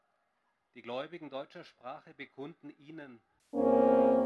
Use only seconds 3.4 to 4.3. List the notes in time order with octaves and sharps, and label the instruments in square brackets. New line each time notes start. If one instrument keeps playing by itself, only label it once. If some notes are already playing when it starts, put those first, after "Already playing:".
[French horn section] E2 A#3 C4 C#4